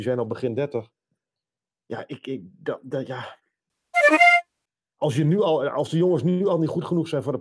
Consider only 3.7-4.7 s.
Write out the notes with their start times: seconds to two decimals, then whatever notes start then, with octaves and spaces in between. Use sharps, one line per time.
3.94 F5
4.02 D5
4.10 D#4
4.17 F5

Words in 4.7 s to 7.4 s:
Als, je nu al, als de jongens nu al niet goed genoeg zijn voor de